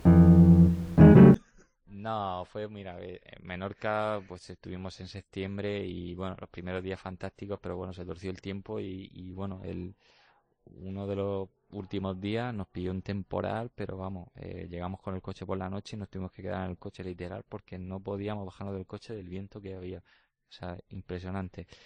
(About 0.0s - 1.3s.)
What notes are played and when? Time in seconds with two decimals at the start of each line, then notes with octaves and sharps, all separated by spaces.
0.05 F2 E3
0.98 E2 D#3 G#3
1.15 C#3 F#3 G3 A3 D4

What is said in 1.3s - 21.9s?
No, fue, mira, eh, en Menorca, pues estuvimos en septiembre y bueno, los primeros días fantásticos, pero bueno, se torció el tiempo y, y bueno, el, uno de los últimos días nos pilló un temporal, pero vamos, eh, llegamos con el coche por la noche y nos tuvimos que quedar en el coche literal porque no podíamos bajarnos del coche del viento que había. O sea, impresionante.